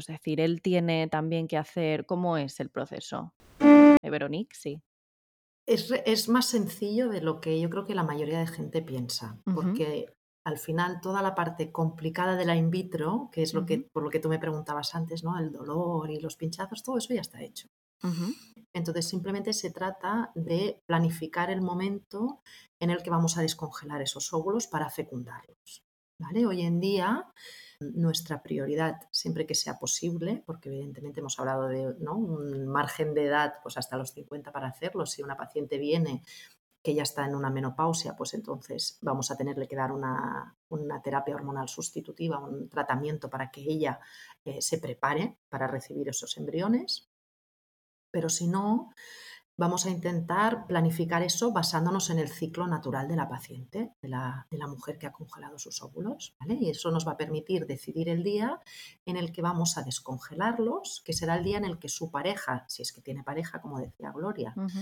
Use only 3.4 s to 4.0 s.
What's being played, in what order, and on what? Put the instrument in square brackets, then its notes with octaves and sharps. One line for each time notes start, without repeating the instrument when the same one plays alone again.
[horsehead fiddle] D4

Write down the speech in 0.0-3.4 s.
Es decir, él tiene también que hacer, ¿cómo es el proceso?